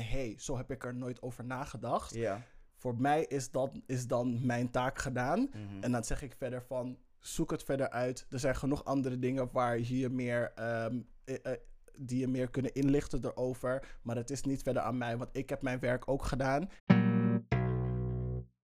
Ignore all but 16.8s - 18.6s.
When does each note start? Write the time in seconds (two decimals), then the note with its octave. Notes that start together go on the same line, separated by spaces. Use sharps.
16.90 A#2 F#3 G3
17.51 B1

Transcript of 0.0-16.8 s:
hé, hey, zo heb ik er nooit over nagedacht voor mij is, dat, is dan mijn taak gedaan. Mhm. En dan zeg ik verder van, zoek het verder uit. Er zijn genoeg andere dingen waar je je meer, ehm, eh, eh, die je meer kunnen inlichten erover. Maar het is niet verder aan mij, want ik heb mijn werk ook gedaan.